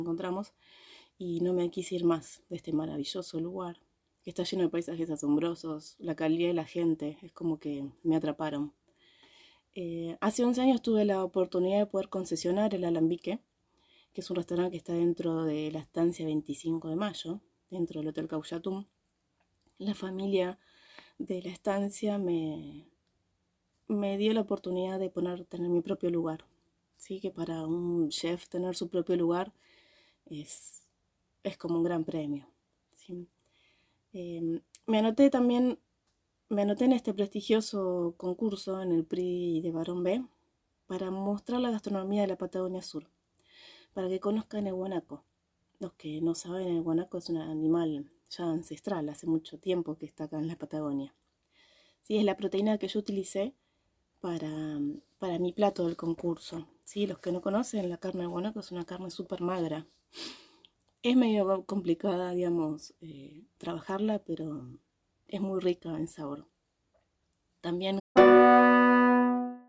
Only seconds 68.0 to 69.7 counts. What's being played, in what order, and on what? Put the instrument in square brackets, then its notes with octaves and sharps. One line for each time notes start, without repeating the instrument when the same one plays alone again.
[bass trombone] B3 [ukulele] F#4 D5